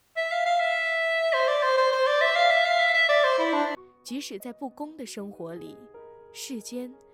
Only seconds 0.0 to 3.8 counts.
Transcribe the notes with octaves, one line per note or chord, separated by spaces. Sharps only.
E5
F5
F5
E5
C5
D5
C5
C5
C5
D5
E5
F5
E5
F5
E5
E5
D5
C5
E4
D4